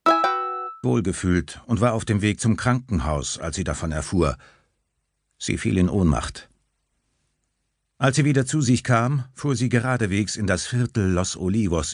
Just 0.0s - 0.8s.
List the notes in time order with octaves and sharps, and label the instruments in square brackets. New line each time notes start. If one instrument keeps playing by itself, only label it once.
[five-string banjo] E4 E5 G#5 [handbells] E6
[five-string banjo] F#4 B4 G5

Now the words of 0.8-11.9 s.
wohl gefühlt und war auf dem Weg zum Krankenhaus, als sie davon erfuhr. Sie fiel in Ohnmacht. Als sie wieder zu sich kam, fuhr sie geradewegs in das Viertel Los Olivos